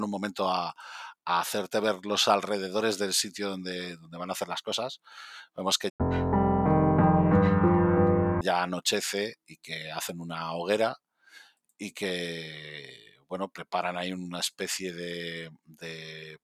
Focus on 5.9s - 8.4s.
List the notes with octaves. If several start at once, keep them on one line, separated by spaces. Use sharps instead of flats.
F1
G3
D#3
F2
G2
F3
G2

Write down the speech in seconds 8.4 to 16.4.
ya anochece y que hacen una hoguera y que, bueno, preparan ahí una especie de,